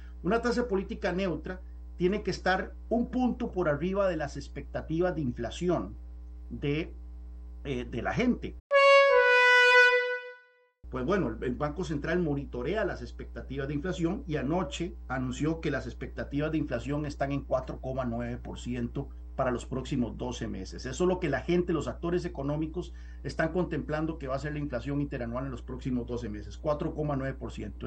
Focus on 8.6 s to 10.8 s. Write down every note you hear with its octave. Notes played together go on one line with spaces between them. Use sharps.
C#5
B4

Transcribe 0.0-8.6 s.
Una tasa de política neutra tiene que estar un punto por arriba de las expectativas de inflación de eh, de la gente.